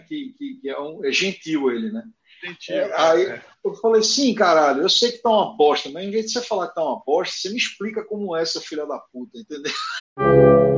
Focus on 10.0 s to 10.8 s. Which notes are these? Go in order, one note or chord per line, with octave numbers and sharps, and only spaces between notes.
C#2 C#3 E3 G4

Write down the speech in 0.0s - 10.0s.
Que, que, que é, um, é gentil ele, né? Gentil. É, aí é. eu falei, sim, caralho, eu sei que tá uma bosta, mas em vez de você falar que tá uma bosta, você me explica como é essa filha da puta, entendeu?